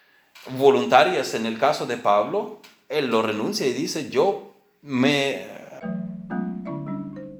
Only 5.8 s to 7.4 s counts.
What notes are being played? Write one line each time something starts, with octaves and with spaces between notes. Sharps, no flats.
E3 F#3 A3 B4 E5
F#3 G#3 A3 B3 C#4 F4
D3 C#4 E4 D5 E5
G3 C#4 D4
D#4 C5